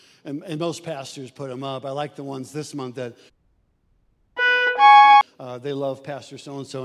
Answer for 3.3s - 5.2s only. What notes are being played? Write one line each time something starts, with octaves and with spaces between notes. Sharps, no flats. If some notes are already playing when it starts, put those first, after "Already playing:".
B4
G#5 C#6